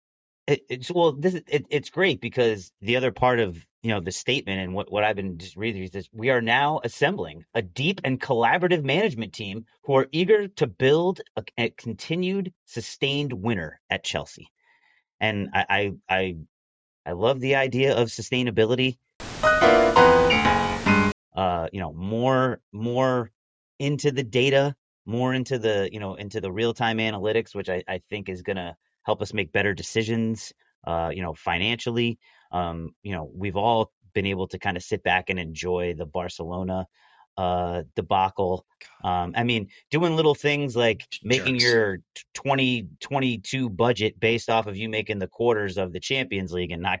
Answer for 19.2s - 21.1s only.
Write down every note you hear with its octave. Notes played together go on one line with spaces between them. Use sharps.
D#5 D#6 F#6
A#3 B3 D4 E4 F4 F#5
F2 E3 B3 B4 A#5 C6
D2 C#7 D7 F7
F#1 G#5
G2 G#3 D#7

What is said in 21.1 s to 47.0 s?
Uh, you know, more more into the data, more into the you know into the real time analytics, which I, I think is going to help us make better decisions. Uh, you know, financially, um, you know, we've all been able to kind of sit back and enjoy the Barcelona uh debacle. Um i mean doing little things like making your 2022 budget based off of you making the quarters of the champions league and not